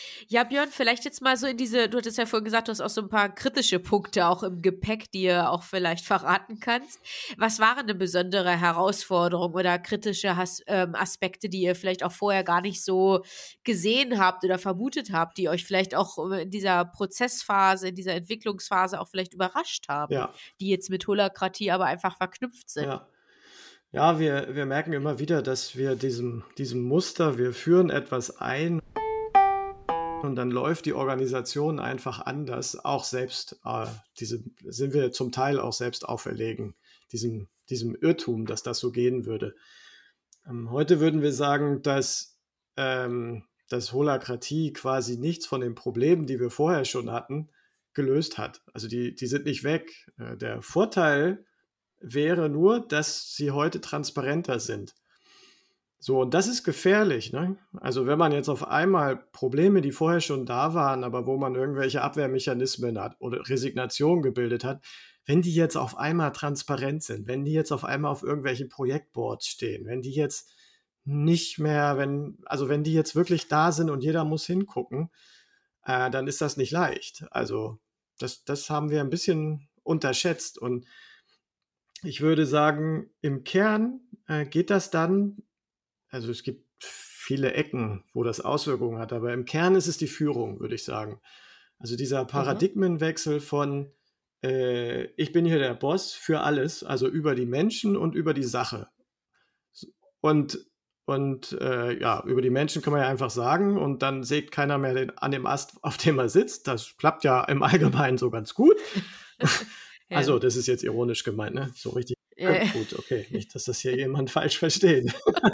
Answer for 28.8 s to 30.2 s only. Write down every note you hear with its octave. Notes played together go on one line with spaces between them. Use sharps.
A4
G4
E3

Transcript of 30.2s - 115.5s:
und dann läuft die Organisation einfach anders, auch selbst, äh, diese sind wir zum Teil auch selbst auferlegen, diesem, diesem Irrtum, dass das so gehen würde. Ähm, heute würden wir sagen, dass, ähm, dass Holakratie quasi nichts von den Problemen, die wir vorher schon hatten, gelöst hat. Also die, die sind nicht weg. Äh, der Vorteil wäre nur, dass sie heute transparenter sind. So, und das ist gefährlich. Ne? Also wenn man jetzt auf einmal Probleme, die vorher schon da waren, aber wo man irgendwelche Abwehrmechanismen hat oder Resignation gebildet hat, wenn die jetzt auf einmal transparent sind, wenn die jetzt auf einmal auf irgendwelchen Projektboards stehen, wenn die jetzt nicht mehr, wenn, also wenn die jetzt wirklich da sind und jeder muss hingucken, äh, dann ist das nicht leicht. Also das, das haben wir ein bisschen unterschätzt und ich würde sagen, im Kern äh, geht das dann, also es gibt viele Ecken, wo das Auswirkungen hat, aber im Kern ist es die Führung, würde ich sagen. Also dieser Paradigmenwechsel von äh, ich bin hier der Boss für alles, also über die Menschen und über die Sache. Und und äh, ja, über die Menschen kann man ja einfach sagen und dann sägt keiner mehr den, an dem Ast, auf dem er sitzt. Das klappt ja im Allgemeinen so ganz gut. Ja. Also, das ist jetzt ironisch gemeint, ne? So richtig Ja. gut, okay. Nicht, dass das hier jemand falsch versteht.